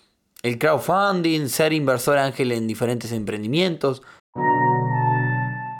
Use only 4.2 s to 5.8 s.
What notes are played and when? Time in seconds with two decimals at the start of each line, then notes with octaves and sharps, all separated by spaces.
4.35 B2 D3 F#3 A#5
4.88 A5